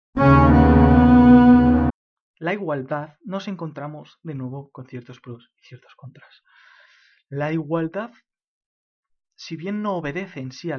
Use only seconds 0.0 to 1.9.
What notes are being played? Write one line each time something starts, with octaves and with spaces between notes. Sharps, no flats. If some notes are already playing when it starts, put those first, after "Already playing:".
D#2 C#3 C#4
B3
D#2 C#3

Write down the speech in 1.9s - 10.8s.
la igualdad, nos encontramos de nuevo con ciertos pros y ciertos contras. La igualdad si bien no obedece en sí a